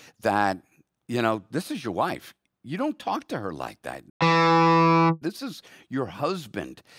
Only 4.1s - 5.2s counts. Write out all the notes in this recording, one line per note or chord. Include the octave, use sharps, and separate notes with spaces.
E3